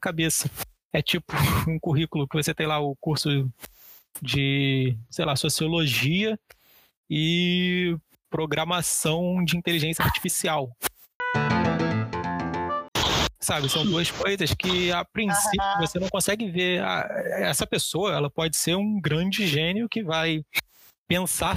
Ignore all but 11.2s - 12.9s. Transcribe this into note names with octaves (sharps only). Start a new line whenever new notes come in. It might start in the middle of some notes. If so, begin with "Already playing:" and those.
Already playing: B4
D2 D3
F2 F3
E2 E3
E2 E3
A2
F2
F2
E2
F2
D5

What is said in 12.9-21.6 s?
Sabe, são duas coisas que a princípio você não consegue ver. Essa pessoa, ela pode ser um grande gênio que vai pensar